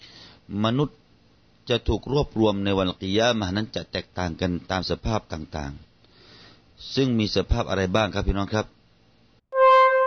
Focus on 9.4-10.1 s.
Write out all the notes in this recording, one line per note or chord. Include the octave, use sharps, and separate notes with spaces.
C5